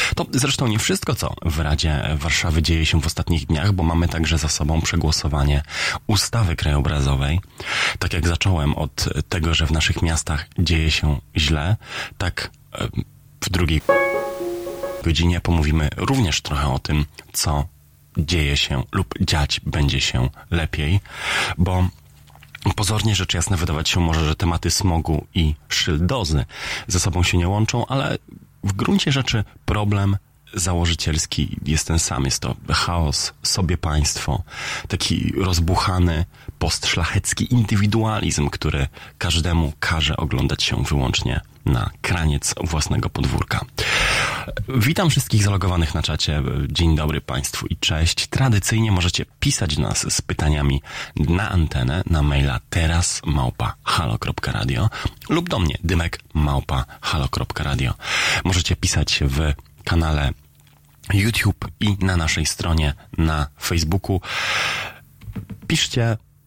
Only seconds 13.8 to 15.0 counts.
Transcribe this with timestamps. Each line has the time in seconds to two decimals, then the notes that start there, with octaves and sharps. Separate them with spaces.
13.89 F4 C#5
14.14 G#4 C#5
14.40 F4
14.66 G#4 C#5
14.83 C#5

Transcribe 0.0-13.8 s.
To zresztą nie wszystko, co w Radzie Warszawy dzieje się w ostatnich dniach, bo mamy także za sobą przegłosowanie ustawy krajobrazowej. Tak jak zacząłem od tego, że w naszych miastach dzieje się źle, tak w drugiej